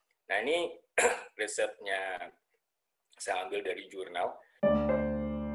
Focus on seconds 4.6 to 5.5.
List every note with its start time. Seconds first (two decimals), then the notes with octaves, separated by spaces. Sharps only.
4.63 D2 D5
4.89 C5